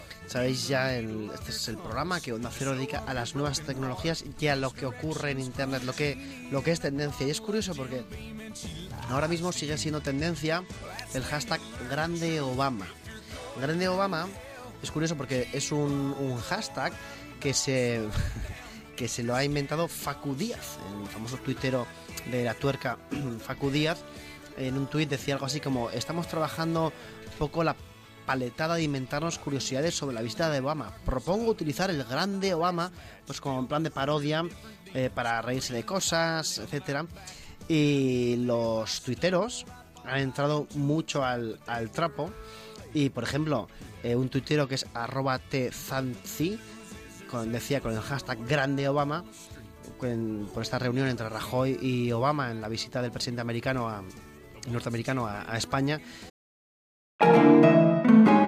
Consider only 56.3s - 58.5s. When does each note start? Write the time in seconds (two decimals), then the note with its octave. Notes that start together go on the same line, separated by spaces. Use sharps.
57.22 D2 G2 F3 A#4 G#5
57.33 D3 A#3 E4
57.63 D2 E3 D#5 E5
58.05 A3 B3
58.25 G#2 G#3 D#4 G4 C#5 G#5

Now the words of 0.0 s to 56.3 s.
Sabéis ya, el- este es el programa que Onda Cero dedica a las nuevas tecnologías y a lo que ocurre en Internet, lo que, lo que es tendencia. Y es curioso porque ahora mismo sigue siendo tendencia el hashtag Grande Obama. Grande Obama es curioso porque es un, un hashtag que se, que se lo ha inventado Facu Díaz, el famoso tuitero de la tuerca Facu Díaz. En un tuit decía algo así como, estamos trabajando un poco la paletada de inventarnos curiosidades sobre la visita de Obama. Propongo utilizar el grande Obama pues como en plan de parodia eh, para reírse de cosas, etcétera. Y los tuiteros han entrado mucho al, al trapo. Y por ejemplo, eh, un tuitero que es arroba tzanzi, decía con el hashtag grande Obama, por esta reunión entre Rajoy y Obama en la visita del presidente americano a, norteamericano a, a España,